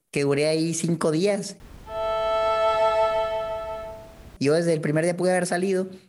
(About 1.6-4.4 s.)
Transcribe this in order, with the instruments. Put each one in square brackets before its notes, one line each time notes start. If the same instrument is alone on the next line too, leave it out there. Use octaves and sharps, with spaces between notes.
[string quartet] A4 E5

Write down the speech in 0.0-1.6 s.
Que duré ahí cinco días.